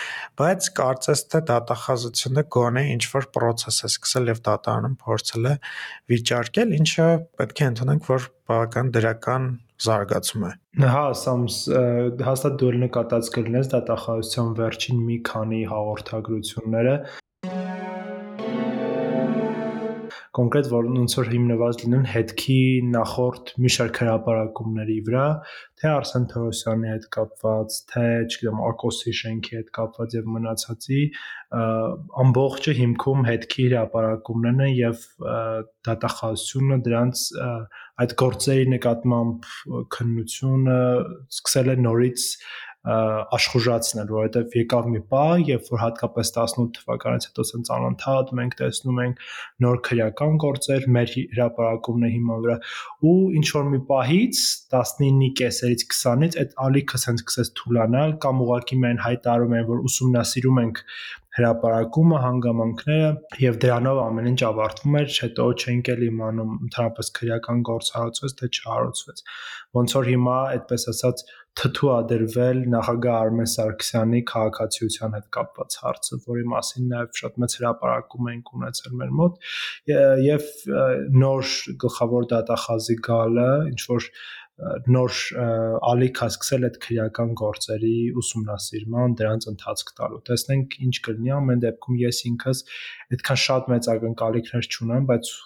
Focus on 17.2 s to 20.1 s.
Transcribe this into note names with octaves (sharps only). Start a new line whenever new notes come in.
F#3 G#3
C3 D#3 A3 A#3 F#4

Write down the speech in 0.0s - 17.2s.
բայց կարծես թե դատախազությունը գոնե ինչ որ process է սկսել եւ դատարանում փորձել է վիճարկել, ինչը պետք է ընդունենք, որ բավական դրական զարգացում է։ Հա, Սամս հաստատ դու նկատած կլինես դատախազության վերջին մի քանի հաղորդագրությունները,